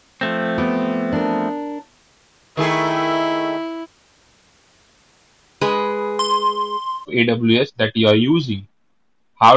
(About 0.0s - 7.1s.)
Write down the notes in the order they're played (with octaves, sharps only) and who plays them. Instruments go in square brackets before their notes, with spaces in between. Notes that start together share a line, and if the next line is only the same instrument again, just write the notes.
[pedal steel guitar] F3 A3 C4
[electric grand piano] B3 [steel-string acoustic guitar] G4
[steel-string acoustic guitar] D4 A#4
[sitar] D#3 A3 G#4 [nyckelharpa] E4
[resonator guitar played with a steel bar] G#3 G#4 B4
[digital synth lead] C6